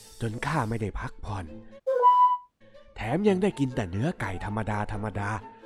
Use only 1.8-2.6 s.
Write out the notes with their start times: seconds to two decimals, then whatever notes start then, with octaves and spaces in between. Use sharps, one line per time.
1.87 C5
1.94 B4
2.01 B5